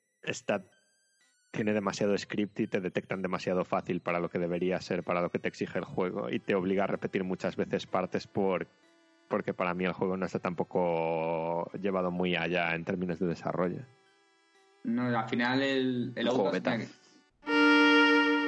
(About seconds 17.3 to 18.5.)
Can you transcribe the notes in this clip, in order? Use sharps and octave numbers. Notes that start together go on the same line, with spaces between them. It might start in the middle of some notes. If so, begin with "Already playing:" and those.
D4 A#4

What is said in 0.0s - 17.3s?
está tiene demasiado script y te detectan demasiado fácil para lo que debería ser, para lo que te exige el juego y te obliga a repetir muchas veces partes por porque para mí el juego no está tampoco llevado muy allá en términos de desarrollo. No, al final el, el El juego Outlast, beta. que,